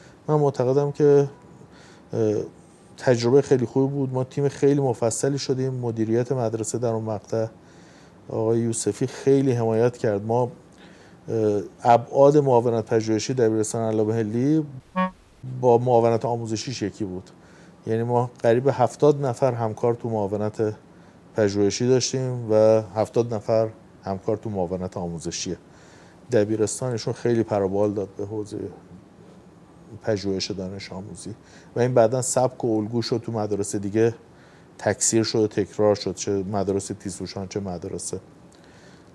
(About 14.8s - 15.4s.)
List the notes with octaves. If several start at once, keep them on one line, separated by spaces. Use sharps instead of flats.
F#3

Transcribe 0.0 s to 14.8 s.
من معتقدم که تجربه خیلی خوب بود. ما تیم خیلی مفصلی شدیم. مدیریت مدرسه در اون مقطع آقای یوسفی خیلی حمایت کرد. ما ابعاد معاونت پژوهشی دبیرستان علامه